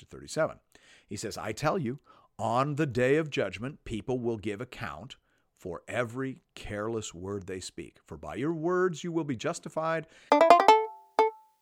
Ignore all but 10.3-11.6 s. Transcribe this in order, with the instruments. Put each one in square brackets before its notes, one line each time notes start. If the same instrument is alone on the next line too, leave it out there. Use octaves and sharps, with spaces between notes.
[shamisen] D4
E4
F4
G4
A4
A4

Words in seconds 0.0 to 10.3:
to 37. He says, I tell you, on the day of judgment, people will give account for every careless word they speak. For by your words you will be justified,